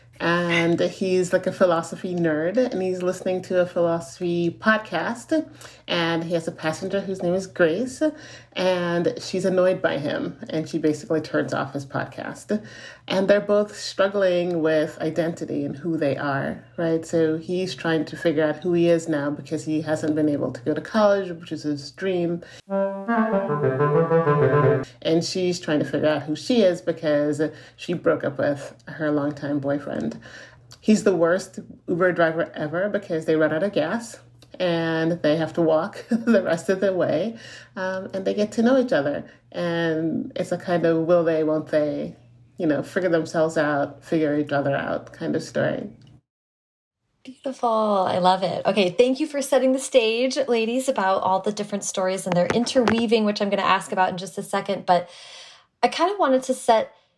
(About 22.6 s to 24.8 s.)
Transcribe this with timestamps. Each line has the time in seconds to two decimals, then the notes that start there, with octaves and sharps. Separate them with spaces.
22.70 G3
23.08 A#3
23.16 A3
23.32 G3
23.48 D3
23.63 C3
23.79 D3
23.94 E3
24.10 E3
24.26 D3
24.41 C3
24.52 D3
24.62 C3